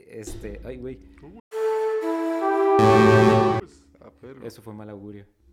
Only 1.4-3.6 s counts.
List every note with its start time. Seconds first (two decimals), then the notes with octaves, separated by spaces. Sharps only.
1.53 A4
2.02 E4
2.42 G4
2.78 A2 F#4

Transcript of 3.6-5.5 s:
Ah, perro. eso fue mal augurio.